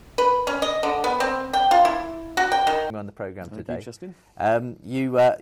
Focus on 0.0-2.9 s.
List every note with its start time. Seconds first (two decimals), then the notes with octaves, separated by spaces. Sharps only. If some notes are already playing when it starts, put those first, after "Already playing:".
0.18 B4
0.47 C#4
0.62 D#5
0.83 D3
1.04 B3
1.20 C4
1.53 G5
1.71 F4
1.85 E4
2.37 F#4
2.52 G5
2.67 D#3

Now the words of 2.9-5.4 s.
me on the programme today. You, Justin. Um, you, uh,